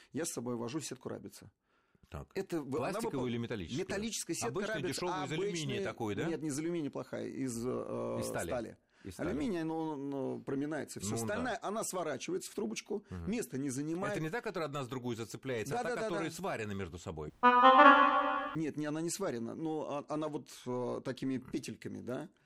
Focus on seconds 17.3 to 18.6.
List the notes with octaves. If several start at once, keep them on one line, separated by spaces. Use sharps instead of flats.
B3
C4
D4
C#4